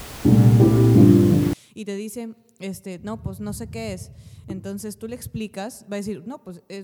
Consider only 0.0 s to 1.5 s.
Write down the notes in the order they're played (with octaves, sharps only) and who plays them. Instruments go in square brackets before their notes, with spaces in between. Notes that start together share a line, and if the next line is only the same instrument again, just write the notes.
[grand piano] C2 A#2 A3
A#2 A3 C4 E4 G4
G2 D3 F3 C4
D3 F3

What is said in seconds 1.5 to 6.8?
y te dice, este, no, pues no sé qué es. Entonces tú le explicas, va a decir, no, pues